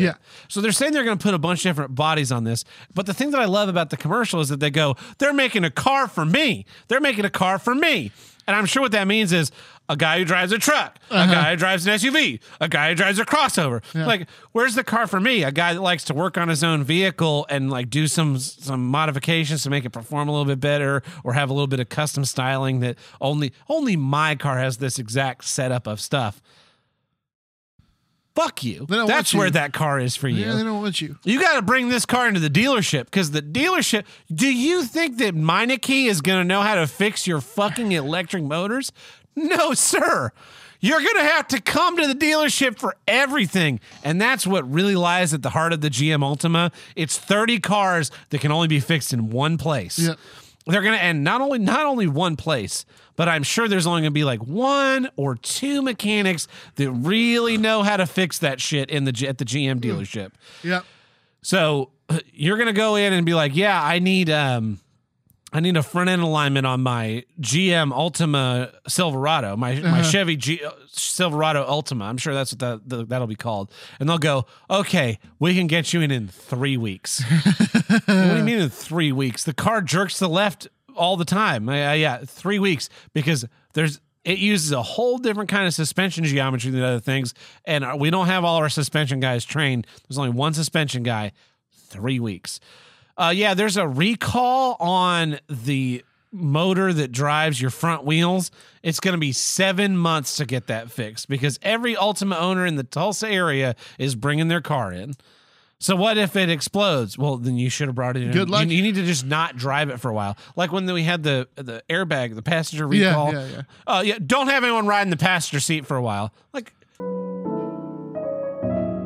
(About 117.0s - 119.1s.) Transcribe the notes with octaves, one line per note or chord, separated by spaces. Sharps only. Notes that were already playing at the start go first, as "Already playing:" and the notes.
Already playing: F#3 C#4 B4
D#3 A3 C#4 E4 A4
D#5
C#5
C#5
E2 B2 F#3 C#4 D#5
E5
D#5